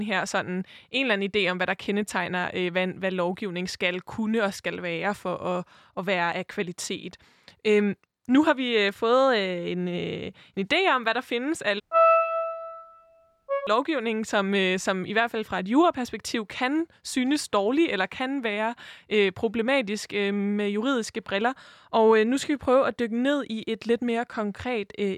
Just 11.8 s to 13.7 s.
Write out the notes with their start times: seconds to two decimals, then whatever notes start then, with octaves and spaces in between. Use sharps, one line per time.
11.94 E5
13.50 C#5